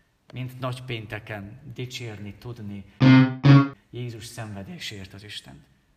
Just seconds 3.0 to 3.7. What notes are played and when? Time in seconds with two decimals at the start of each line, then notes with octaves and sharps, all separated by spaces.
3.02 C3
3.45 C#3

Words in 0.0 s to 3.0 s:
mint nagy pénteken dicsérni, tudni